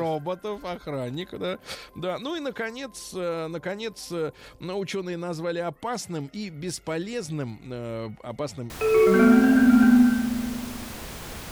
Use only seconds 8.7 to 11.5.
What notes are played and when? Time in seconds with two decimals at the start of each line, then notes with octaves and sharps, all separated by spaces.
8.81 A4
8.94 F#4
9.07 G3
9.14 B3
9.19 A3
9.32 C4
9.44 C4
9.57 B3
9.70 A3
9.82 B3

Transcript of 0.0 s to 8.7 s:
роботов, охранник, да. Да, ну и, наконец, э, наконец, э, ну, ученые назвали опасным и бесполезным, э, опасным